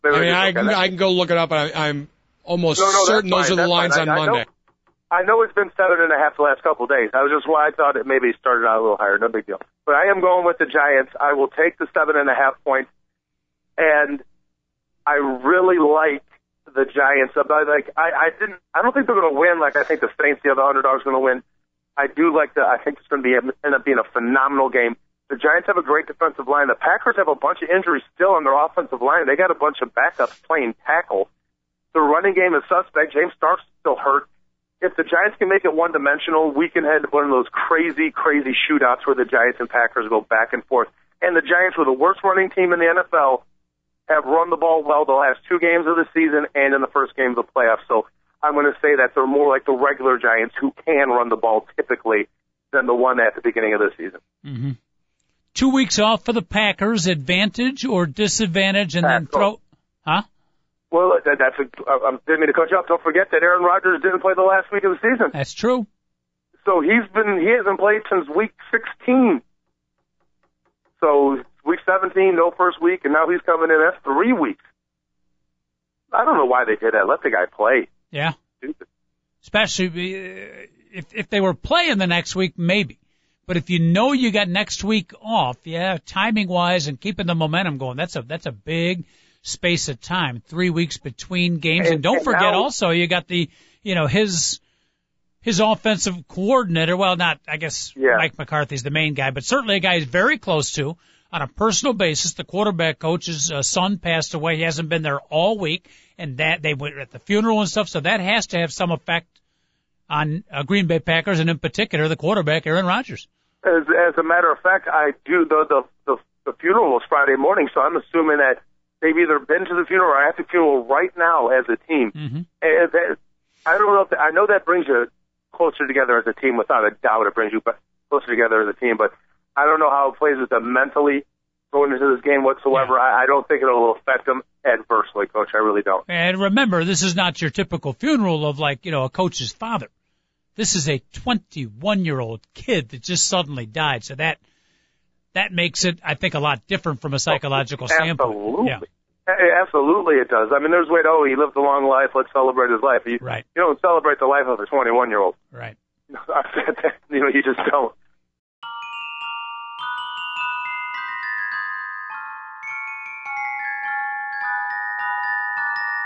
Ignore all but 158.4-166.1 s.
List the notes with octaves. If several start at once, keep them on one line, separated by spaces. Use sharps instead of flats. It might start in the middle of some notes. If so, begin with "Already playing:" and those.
A#5 D6 F6 F#7
D#7
F7
E7
A#5 D6 F6 F7
B5 D#6 F#6 G7
F#7
F7
B5 D#6 F#6 E7
C7
C6 D#6 G6 B6
A#6
A6
G#6
C6 D#6 G6 G#6
A5 C#6 F6
C#7
A5 C#6 F6 D7
D#7
D7
G#5 C#6 F6 C#7
C7
B6
A6
G#6
G#5 C#6 F6 A6
G#6
G#5 B5 D#6 F#6 A6
A#6
G#5 B5 D#6 F#6 A#6
A6
A#6
A#5 D6 F#6 A6
A#6